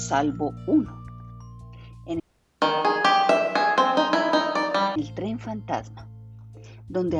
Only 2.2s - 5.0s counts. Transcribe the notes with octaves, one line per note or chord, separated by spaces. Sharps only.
D#3
G#4
G4
E5
G#4
C4
D#4
E4
D#4
D5
G3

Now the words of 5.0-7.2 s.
el tren fantasma, donde